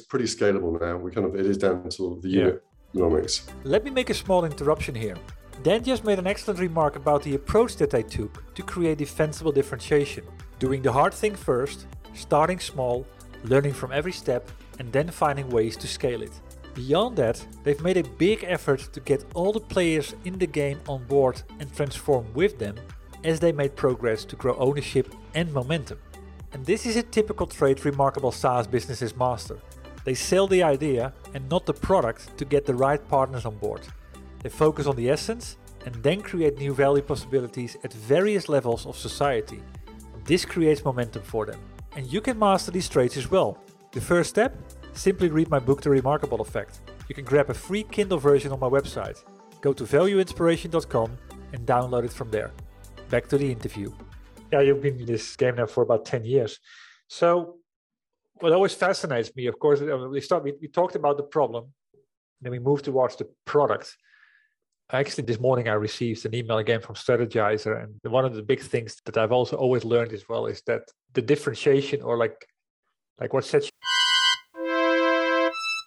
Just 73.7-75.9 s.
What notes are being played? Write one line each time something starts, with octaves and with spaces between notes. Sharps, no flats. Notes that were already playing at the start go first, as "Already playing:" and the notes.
B5 C6 F#6 G6
E4 C5
E6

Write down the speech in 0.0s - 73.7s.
pretty scalable now. We kind of it is down to the unit yeah. economics. Let me make a small interruption here. Dan just made an excellent remark about the approach that they took to create defensible differentiation. Doing the hard thing first, starting small, learning from every step, and then finding ways to scale it. Beyond that, they've made a big effort to get all the players in the game on board and transform with them as they made progress to grow ownership and momentum. And this is a typical trait remarkable SaaS businesses master. They sell the idea and not the product to get the right partners on board. They focus on the essence and then create new value possibilities at various levels of society. This creates momentum for them. And you can master these traits as well. The first step? Simply read my book The Remarkable Effect. You can grab a free Kindle version on my website. Go to valueinspiration.com and download it from there. Back to the interview. Yeah, you've been in this game now for about 10 years. So, what always fascinates me, of course, uh, we, start, we, we talked about the problem, then we moved towards the product actually this morning i received an email again from Strategyzer and one of the big things that i've also always learned as well is that the differentiation or like like what sets